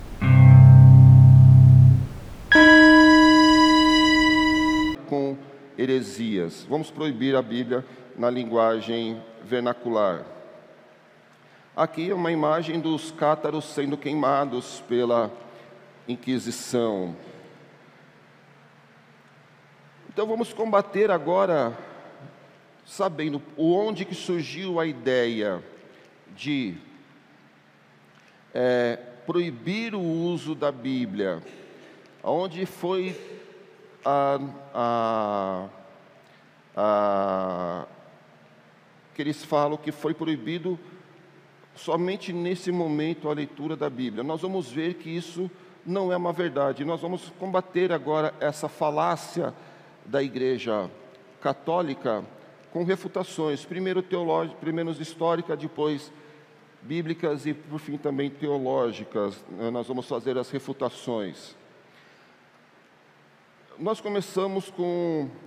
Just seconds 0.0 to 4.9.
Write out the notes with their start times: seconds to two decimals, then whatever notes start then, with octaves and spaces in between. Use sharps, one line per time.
0.22 G2 C3
2.52 D#4 B5 G#6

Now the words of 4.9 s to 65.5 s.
com heresias. Vamos proibir a Bíblia na linguagem vernacular. Aqui é uma imagem dos cátaros sendo queimados pela Inquisição. Então vamos combater agora, sabendo onde que surgiu a ideia de é, proibir o uso da Bíblia, onde foi a, a, a, que eles falam que foi proibido somente nesse momento a leitura da Bíblia. Nós vamos ver que isso não é uma verdade. Nós vamos combater agora essa falácia da Igreja Católica com refutações, primeiro teológicas, primeiro históricas, depois bíblicas e por fim também teológicas. Né? Nós vamos fazer as refutações. Nós começamos com